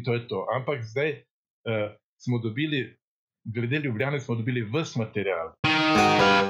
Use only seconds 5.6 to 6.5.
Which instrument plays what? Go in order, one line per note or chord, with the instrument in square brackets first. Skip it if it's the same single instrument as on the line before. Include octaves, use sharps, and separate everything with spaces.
[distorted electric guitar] D#3
[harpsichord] G#2 F#4
[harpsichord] G2 [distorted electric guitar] B4 F5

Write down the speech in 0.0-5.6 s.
to je to. Ampak zdaj uh, smo dobili, glede Ljubljane, smo dobili vse material